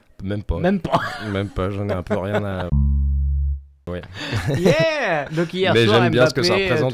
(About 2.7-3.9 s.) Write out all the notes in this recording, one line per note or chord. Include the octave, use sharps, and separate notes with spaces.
C#2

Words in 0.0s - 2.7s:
même pas. Même pas. Même pas, j'en ai un peu rien à.